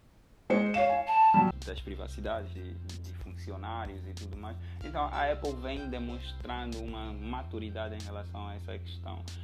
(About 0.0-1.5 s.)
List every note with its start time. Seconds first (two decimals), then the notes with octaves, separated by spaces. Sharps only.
0.50 G#3 C5 C#7
0.74 C#5 F5 E7
0.89 G#5
1.07 A5
1.34 F#3 G3